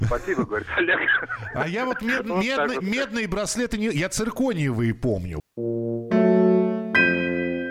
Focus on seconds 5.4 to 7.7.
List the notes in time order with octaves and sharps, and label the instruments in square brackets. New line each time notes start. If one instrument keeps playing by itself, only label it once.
[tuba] A#2
[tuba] F#3 [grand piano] A3
[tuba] F2 [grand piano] G6 B6 D#7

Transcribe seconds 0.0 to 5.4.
Спасибо, говорит Олег. А я вот, мед, вот медный, вот. медные браслеты, не, я циркониевые помню.